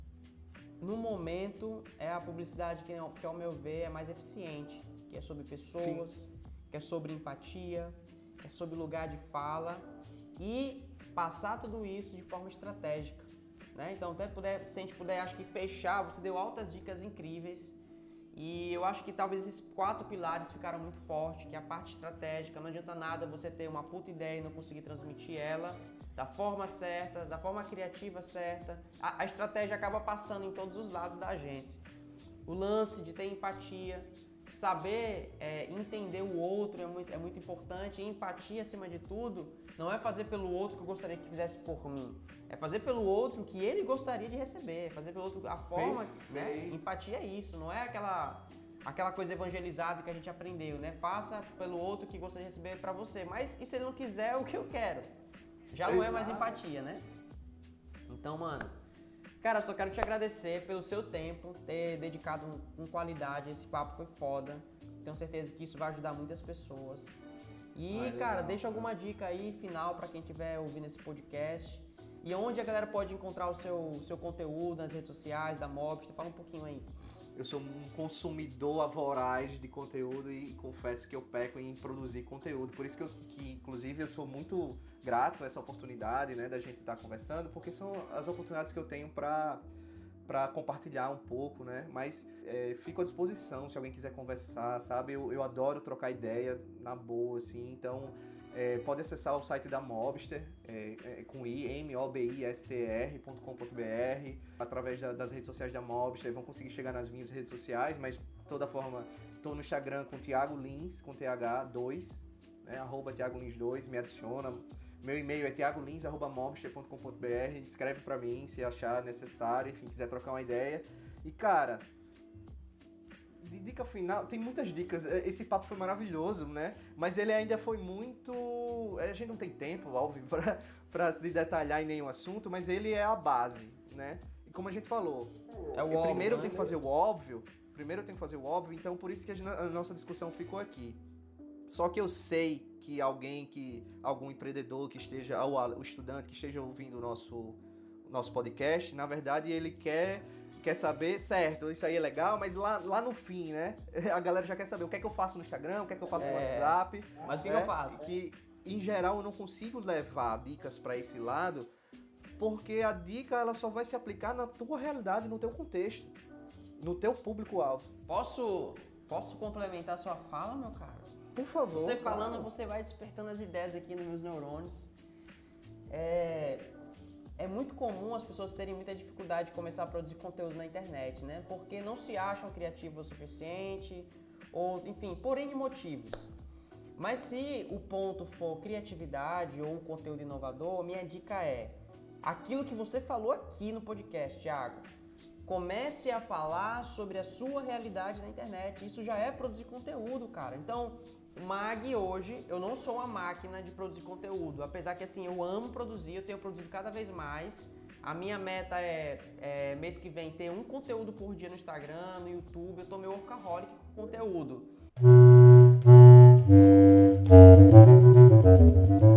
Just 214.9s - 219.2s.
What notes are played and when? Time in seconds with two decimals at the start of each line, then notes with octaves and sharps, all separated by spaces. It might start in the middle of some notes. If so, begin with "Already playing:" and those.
214.99 B2
215.85 B2
216.42 G2
217.29 F#2
217.56 G2
217.71 A2
217.86 B2
218.00 B2
218.14 B2
218.29 A2
218.43 F#2
218.58 E2
218.71 F#2
218.86 G2
219.00 A2